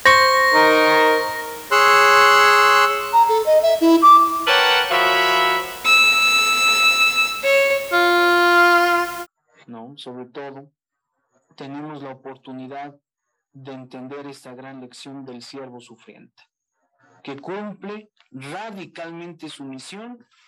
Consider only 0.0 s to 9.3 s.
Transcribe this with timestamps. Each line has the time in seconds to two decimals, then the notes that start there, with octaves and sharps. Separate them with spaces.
0.06 C5 C#6 A#6
0.54 D#4 A#4
1.71 G#4 C#5 C6 E6 F#6
3.13 A#5
3.29 A4
3.46 D#5
3.63 E5
3.81 E4
4.02 D6
4.47 A#4 B4 C#5 F#5 G5 A5
4.91 F3 F#4 A#4 C#5 E5 B5
5.86 E6
7.43 C#5
7.92 F4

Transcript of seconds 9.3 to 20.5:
¿no? Sobre todo, tenemos la oportunidad de entender esta gran lección del siervo sufriente, que cumple radicalmente su misión